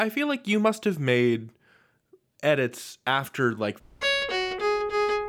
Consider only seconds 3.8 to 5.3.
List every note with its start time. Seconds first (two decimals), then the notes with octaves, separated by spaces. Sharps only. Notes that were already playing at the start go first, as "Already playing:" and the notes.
4.02 C#5
4.31 F#4
4.60 G#4
4.91 G#4